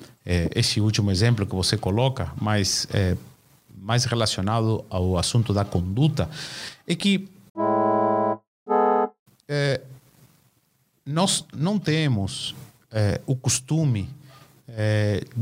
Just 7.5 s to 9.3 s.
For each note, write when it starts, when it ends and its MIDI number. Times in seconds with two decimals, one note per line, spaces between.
7.58 8.32 45
7.58 8.32 56
7.58 8.32 64
8.69 9.04 56
8.69 9.04 59
8.69 9.04 68
8.69 9.04 69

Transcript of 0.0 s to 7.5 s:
é, esse último exemplo que você coloca mas é, mais relacionado ao assunto da conduta é que